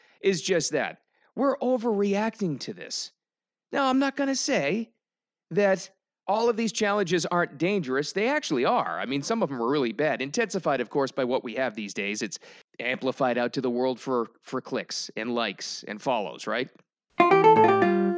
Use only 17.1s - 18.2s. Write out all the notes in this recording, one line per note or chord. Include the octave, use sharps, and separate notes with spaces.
F4
E3 G4
A4
A2 A4
F4
G4
G3 F4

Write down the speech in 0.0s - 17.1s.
is just that. We're overreacting to this. Now, I'm not going to say that all of these challenges aren't dangerous. They actually are. I mean, some of them are really bad. Intensified, of course, by what we have these days. It's amplified out to the world for for clicks and likes and follows, right?